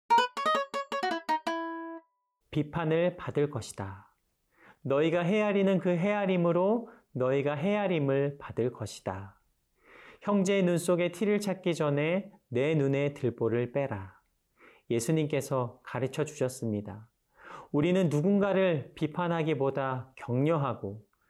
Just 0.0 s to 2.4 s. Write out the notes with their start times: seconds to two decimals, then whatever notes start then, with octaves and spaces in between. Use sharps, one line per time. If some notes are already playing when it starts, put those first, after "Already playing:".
0.10 A#4
0.18 B4
0.37 C#5
0.46 D#5
0.55 C#5
0.74 C#5
0.92 C#5
1.03 F#4
1.11 E4
1.29 D#4
1.47 E4